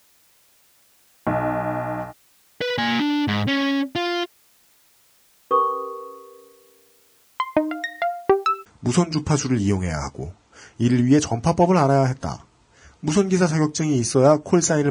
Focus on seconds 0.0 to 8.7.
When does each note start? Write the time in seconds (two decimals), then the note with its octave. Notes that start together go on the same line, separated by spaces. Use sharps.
1.27 B1
2.61 B4
2.78 A#3 G#5
2.99 D4
3.28 G#2
3.48 C#4
3.96 F4
5.51 C#4 G4 A#4 B4 C#6 D#6
7.40 C6
7.57 D#4
7.71 F5
7.84 A#6
8.02 F5
8.29 G4
8.46 E6